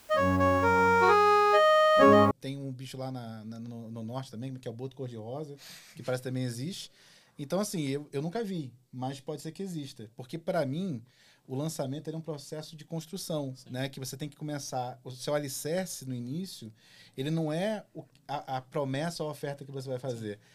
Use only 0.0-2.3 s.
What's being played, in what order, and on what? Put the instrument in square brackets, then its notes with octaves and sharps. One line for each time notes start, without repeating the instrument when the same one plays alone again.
[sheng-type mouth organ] D#5
[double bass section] F#2 F#3 C#4 [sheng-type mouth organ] C#5
[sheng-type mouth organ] C#5
A#4
F#4
G#4
D#5
[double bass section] G#2 G#3 C#4 [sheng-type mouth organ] C#5
[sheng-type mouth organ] D#5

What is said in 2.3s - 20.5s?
Tem um bicho lá na, na- no, no norte também, que é o boto cor-de-rosa, que parece que também existe. Então, assim, eu, eu nunca vi, mas pode ser que exista. Porque, para mim, o lançamento é um processo de construção, né? Que você tem que começar... O seu alicerce no início, ele não é o- a, a promessa ou a oferta que você vai fazer.